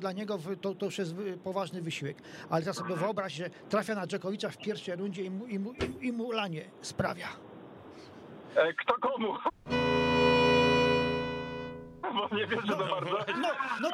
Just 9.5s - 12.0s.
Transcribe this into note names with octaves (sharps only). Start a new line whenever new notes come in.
E2 C#3 B4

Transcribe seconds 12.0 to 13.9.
bo nie wierzę za bardzo. No, no